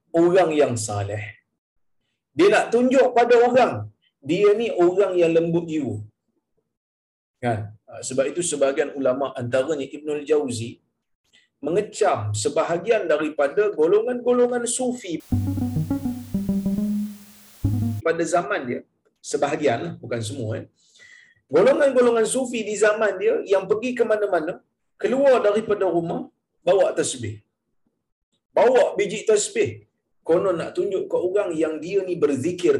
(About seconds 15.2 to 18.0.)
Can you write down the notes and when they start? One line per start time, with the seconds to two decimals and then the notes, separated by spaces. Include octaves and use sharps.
15.32 G2 B3
15.47 C#4
15.57 C#4
15.61 B3
15.76 D#3
15.90 C#4
16.05 B3
16.34 G3
16.49 G3
16.66 G3
16.78 G#3
17.64 G#2 C#4
17.73 B3
17.82 A#3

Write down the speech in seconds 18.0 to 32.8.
pada zaman dia. Sebahagian lah, bukan semua. Eh. Golongan-golongan sufi di zaman dia yang pergi ke mana-mana, keluar daripada rumah, bawa tasbih. Bawa biji tasbih. Konon nak tunjuk ke orang yang dia ni berzikir